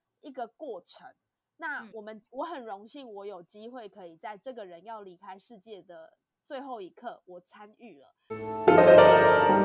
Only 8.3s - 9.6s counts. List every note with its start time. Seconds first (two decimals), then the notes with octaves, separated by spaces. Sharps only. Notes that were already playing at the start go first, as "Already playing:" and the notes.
Already playing: A2 A4
8.67 G2 D3 F3 F4 A4
8.78 C5 D#5
8.88 C5 D#5
8.98 A#4 D5
9.49 G3